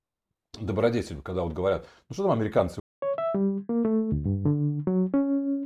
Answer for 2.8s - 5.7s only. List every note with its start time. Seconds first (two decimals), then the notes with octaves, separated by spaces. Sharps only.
3.02 C#5
3.18 E5
3.34 G3
3.69 A#3
3.85 A3
4.12 D2
4.25 G2
4.45 D3
4.87 F#3
5.14 C#4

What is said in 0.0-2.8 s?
добродетелью, когда вот говорят, ну что там американцы